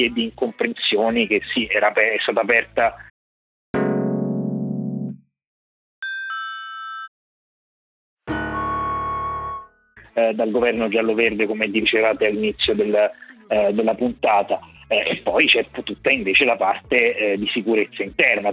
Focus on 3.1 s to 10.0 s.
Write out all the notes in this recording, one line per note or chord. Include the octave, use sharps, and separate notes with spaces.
C#3 F#3 G#3 A3 B3
G6
E6
D1 D#4 F#6
C#6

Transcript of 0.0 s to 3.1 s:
e di incomprensioni che sì, era, è stata aperta